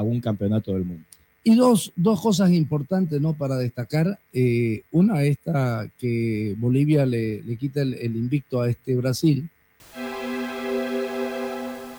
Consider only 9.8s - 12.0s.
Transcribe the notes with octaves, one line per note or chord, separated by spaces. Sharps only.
B3 G4 C5 E5 G#5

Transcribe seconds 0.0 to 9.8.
un campeonato del mundo. Y dos, dos cosas importantes ¿no? para destacar. Eh, una, esta que Bolivia le, le quita el, el invicto a este Brasil